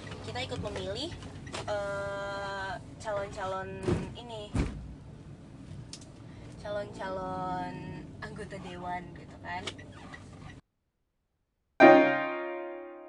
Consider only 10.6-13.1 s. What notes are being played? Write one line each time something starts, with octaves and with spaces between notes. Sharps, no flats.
C#4 D#4 F4 D#5 G5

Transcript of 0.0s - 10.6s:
kita ikut memilih eh, calon-calon uh, ini calon-calon anggota dewan gitu kan.